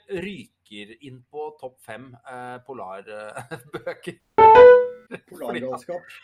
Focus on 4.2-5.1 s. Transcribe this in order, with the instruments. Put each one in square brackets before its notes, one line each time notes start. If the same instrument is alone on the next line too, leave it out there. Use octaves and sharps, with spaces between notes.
[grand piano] A4
B4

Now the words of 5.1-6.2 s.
Fordi- Polargalskap.